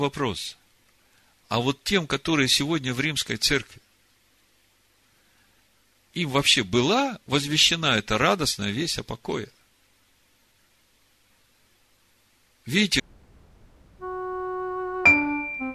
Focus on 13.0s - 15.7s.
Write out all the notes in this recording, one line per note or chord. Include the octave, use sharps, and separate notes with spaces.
F#4
D4 D7
C4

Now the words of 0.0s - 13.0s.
вопрос. А вот тем, которые сегодня в римской церкви, им вообще была возвещена эта радостная весть о покое? Видите,